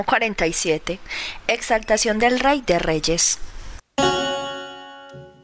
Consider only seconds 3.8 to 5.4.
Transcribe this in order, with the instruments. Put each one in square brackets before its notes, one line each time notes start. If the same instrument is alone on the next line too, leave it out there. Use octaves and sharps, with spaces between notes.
[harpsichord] C#4 F#4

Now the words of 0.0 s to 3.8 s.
47. Exaltación del Rey de Reyes.